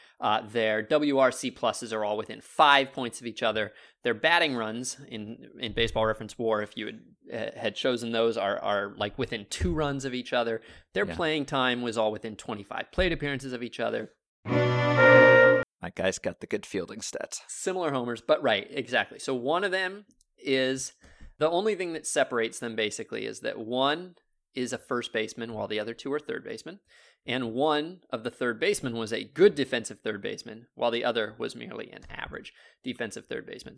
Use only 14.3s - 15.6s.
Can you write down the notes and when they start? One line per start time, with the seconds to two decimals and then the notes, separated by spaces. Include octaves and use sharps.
14.47 B2 D4
14.98 A#4 C5